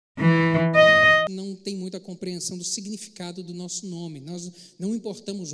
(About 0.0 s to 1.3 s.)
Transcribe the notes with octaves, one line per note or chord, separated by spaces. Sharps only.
E3
D#5